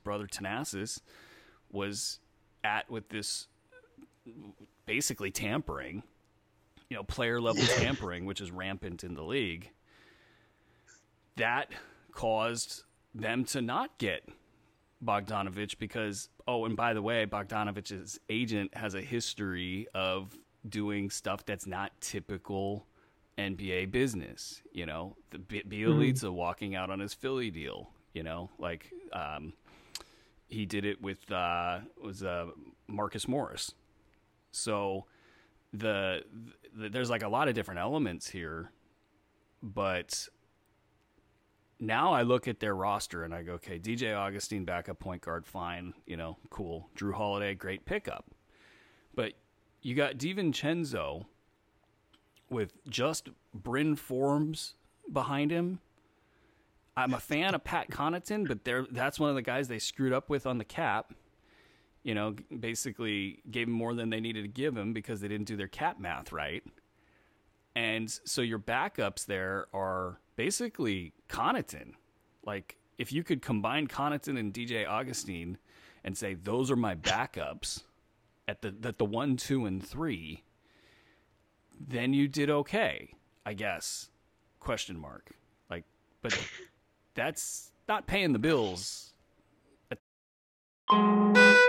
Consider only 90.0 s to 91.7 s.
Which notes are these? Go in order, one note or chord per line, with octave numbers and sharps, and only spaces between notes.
F#3 G#3 C6
B4